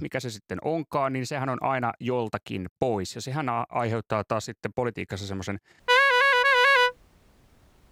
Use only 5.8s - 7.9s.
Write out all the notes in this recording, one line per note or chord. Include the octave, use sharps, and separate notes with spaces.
B4
C#5
B4
C#5
B4
C#5
B4
C#5
B4